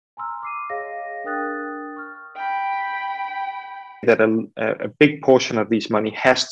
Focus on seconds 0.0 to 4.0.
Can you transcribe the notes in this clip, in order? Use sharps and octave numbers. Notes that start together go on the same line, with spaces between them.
G#5 A#5 C6 E6 F6
D6 C7 D#7
G#4 C#5 D#5 F5 A#6
D4 A#4 G5 D#6 F#6 A6
C#6 F6
G5 B5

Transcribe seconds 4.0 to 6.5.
that a, a big portion of this money has